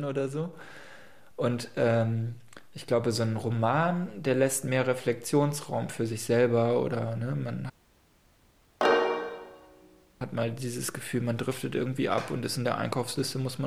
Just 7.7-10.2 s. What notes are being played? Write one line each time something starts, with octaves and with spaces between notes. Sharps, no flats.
F#3 D#4 A#4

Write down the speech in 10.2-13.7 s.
hat mal dieses Gefühl, man driftet irgendwie ab und ist in der Einkaufsliste, muss man